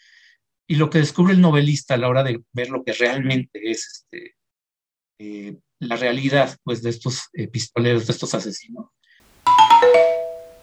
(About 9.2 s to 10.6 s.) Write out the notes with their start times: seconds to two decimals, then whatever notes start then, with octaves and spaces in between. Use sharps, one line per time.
9.47 B5
9.59 A5
9.70 A#5
9.82 B4
9.94 E5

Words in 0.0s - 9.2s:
Y lo que descubre el novelista a la hora de ver lo que realmente es este, eh, la realidad pues, de estos eh, pistoleros, de estos asesinos,